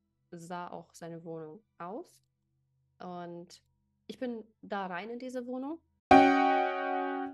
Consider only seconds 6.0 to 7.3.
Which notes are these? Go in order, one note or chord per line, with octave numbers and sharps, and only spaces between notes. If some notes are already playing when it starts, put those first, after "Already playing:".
C#4 F#4 D#5 F#5 G5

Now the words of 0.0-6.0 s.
sah auch seine Wohnung aus. Und ich bin da rein in diese Wohnung,